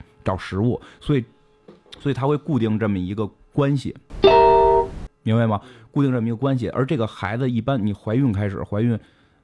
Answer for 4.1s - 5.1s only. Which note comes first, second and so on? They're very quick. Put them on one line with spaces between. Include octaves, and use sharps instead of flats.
G4 E5 A#4